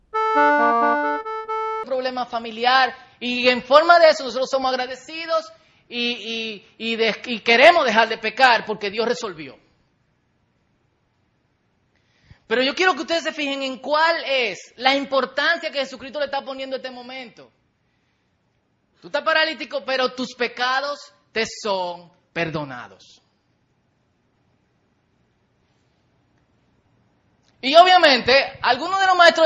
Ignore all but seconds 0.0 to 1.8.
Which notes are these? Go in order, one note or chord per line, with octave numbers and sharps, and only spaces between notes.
A4
D4
A#3
D4
A4
A4
A4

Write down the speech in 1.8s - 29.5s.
problema familiar, y en forma de eso nosotros somos agradecidos y, y, queremos dejar de pecar porque Dios resolvió. Pero yo quiero que ustedes se fijen en cuál es la importancia que Jesucristo le está poniendo en este momento. Tú estás paralítico, pero tus pecados te son perdonados. Y obviamente, algunos de los maestros